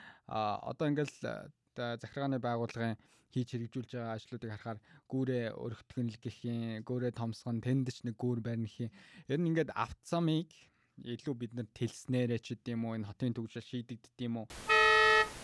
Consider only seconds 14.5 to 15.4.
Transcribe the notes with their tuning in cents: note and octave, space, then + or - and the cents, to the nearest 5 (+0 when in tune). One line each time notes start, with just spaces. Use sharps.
A4 -20 D#5 +25